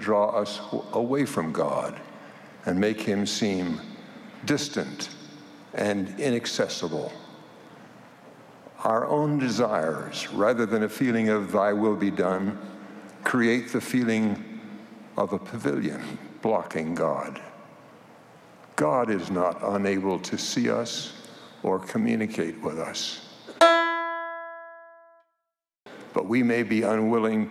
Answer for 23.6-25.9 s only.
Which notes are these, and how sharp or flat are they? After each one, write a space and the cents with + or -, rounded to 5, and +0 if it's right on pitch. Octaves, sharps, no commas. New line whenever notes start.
E4 +25